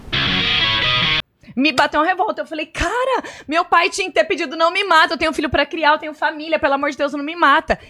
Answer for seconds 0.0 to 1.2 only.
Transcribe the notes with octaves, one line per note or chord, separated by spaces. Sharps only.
C#2
F#2 F#3
B3 A#4
E4 C#5
B4 D#5
D#3 E3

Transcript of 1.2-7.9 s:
me bateu uma revolta. Eu falei, cara, meu pai tinha que ter pedido não me mata. Eu tenho filho para criar, eu tenho família, pelo amor de Deus, não me mata.